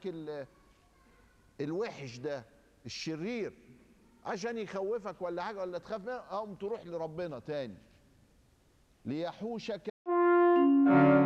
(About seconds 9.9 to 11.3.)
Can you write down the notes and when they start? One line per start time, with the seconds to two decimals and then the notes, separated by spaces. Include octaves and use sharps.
10.09 F4
10.56 C#4
10.86 D3 F#3 D5 F5